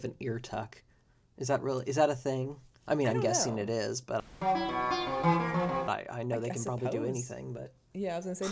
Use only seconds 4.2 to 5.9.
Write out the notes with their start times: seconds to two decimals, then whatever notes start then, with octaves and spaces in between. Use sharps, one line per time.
4.41 F#3
4.55 E4
4.69 B2
4.90 F4
5.07 C3
5.23 E3
5.40 A#3
5.54 F3
5.69 C3